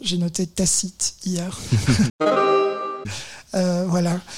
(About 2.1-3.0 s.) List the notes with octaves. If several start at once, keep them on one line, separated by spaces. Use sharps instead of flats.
D#3
G#3
C4
G4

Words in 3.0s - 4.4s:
Euh, voilà.